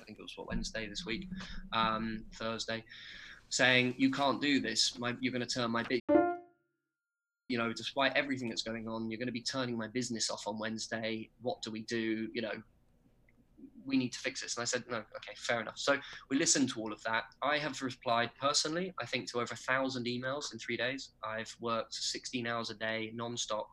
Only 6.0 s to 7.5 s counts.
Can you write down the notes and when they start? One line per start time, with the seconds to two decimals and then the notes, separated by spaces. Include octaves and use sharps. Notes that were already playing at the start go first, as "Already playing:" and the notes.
6.09 D4
6.15 F4